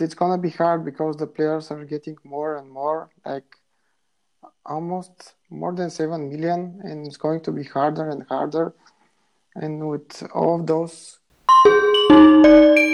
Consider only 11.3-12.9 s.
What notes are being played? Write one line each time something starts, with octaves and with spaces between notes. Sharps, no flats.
C6
G#4
F#7
D#4
D5
D7